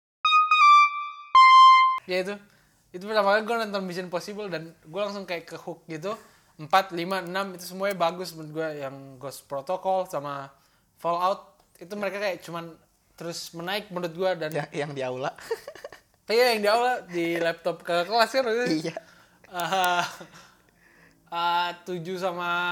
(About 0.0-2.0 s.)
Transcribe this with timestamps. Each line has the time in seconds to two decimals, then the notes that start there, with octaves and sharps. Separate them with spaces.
0.25 D#6
0.51 D#6
0.61 D6
1.35 C6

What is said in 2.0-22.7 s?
ya itu. Itu pertama kali gue nonton Mission Impossible dan gue langsung kayak ke hook gitu. 4, 5, 6 itu semuanya bagus menurut gue yang Ghost Protocol sama Fallout itu mereka kayak cuman terus menaik menurut gue dan Ya, yang di aula. iya yang di awal di laptop ke kelas kan iya. 7 sama